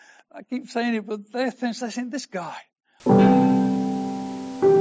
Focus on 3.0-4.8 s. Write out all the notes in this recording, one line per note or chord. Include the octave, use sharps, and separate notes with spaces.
C3 G3 B3 A4
G4